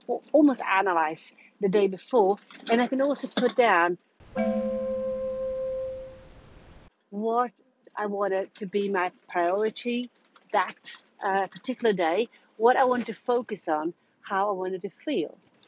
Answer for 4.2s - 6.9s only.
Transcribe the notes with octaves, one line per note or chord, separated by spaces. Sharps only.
G#3 A3 C5 E5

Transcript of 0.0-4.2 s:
almost analyze the day before. And I can also put down